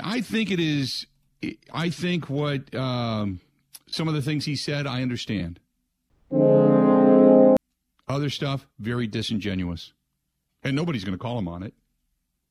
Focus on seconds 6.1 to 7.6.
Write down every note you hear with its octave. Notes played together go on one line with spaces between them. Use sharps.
D3 F3 G#3 C4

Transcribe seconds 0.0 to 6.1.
I think it is. I think what um, some of the things he said, I understand.